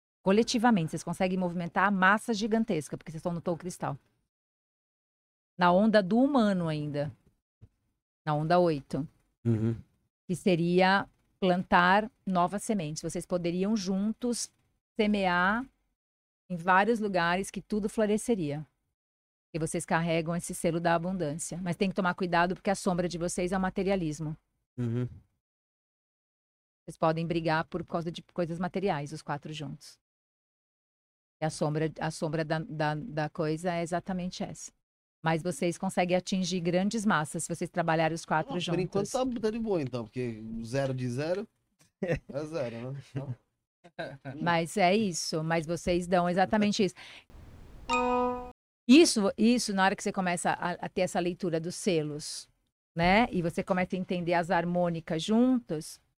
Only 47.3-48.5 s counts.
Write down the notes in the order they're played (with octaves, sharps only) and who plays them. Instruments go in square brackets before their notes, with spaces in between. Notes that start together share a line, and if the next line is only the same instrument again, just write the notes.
[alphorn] B3 [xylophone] A#5 D#6 D#7